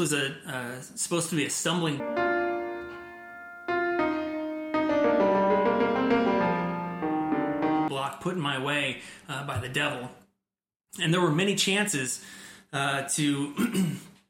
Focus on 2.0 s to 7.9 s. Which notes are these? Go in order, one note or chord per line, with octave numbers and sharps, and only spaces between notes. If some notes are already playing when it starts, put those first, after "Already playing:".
Already playing: A#3 D4
F4
F4
D#4
D#4
D4
A#3
G3
G3
G#3
A#3
A#3
C4
A#3
G3
F3
D#3
D3
D#3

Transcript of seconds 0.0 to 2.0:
was a supposed to be a stumbling